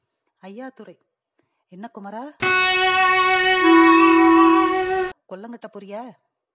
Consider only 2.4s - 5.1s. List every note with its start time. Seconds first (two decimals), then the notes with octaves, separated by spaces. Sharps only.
2.43 F#4
3.62 E4